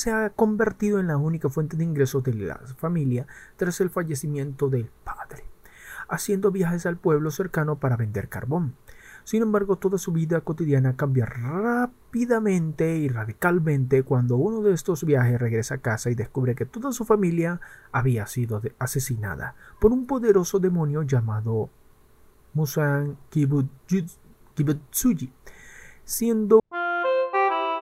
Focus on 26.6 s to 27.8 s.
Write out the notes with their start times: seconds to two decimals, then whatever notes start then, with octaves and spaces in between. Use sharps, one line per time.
26.73 F4
27.04 C5
27.34 G4
27.50 E4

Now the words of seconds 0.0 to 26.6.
se ha convertido en la única fuente de ingresos de la familia tras el fallecimiento del padre, haciendo viajes al pueblo cercano para vender carbón. Sin embargo, toda su vida cotidiana cambia rápidamente y radicalmente cuando uno de estos viajes regresa a casa y descubre que toda su familia había sido asesinada por un poderoso demonio llamado Musan Kibutsuji, siendo